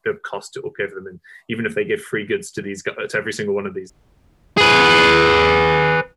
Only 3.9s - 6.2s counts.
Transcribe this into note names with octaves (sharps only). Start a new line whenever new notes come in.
G#4 B4